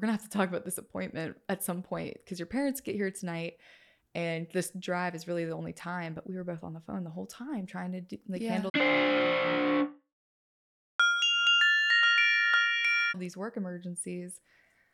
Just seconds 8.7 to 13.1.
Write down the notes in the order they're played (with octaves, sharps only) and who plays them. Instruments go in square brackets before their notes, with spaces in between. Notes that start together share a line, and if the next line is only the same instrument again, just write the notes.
[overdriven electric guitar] D4 C5
[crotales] F6
F7
F7
A6
A#6
F6
D7
F6
D7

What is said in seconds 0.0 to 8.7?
going to have to talk about this appointment at some point because your parents get here tonight and this drive is really the only time. But we were both on the phone the whole time trying to do, like yeah. handle